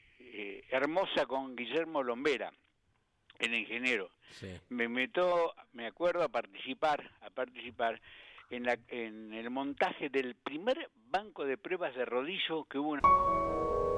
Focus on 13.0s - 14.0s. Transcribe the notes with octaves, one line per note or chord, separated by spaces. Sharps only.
F#3 C#6
E2
D#3
E2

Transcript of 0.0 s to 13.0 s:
eh, hermosa con Guillermo Lombera, el ingeniero Sí. me meto, me acuerdo a participar, a participar en, la, en el montaje del primer banco de pruebas de rodillo que hubo en